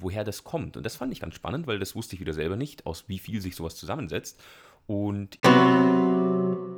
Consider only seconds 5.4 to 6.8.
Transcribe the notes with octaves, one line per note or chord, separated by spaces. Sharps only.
C3 F#3 B3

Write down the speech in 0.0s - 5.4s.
woher das kommt. Und das fand ich ganz spannend, weil das wusste ich wieder selber nicht, aus wie viel sich sowas zusammensetzt. Und